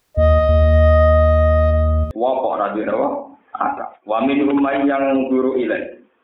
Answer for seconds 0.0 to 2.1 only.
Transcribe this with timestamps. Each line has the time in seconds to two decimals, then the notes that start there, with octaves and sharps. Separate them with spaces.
0.17 D#2 D#5
0.49 D#2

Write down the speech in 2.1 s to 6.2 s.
koko ora duwe apa akal. Wa min rumai yang guru ilai.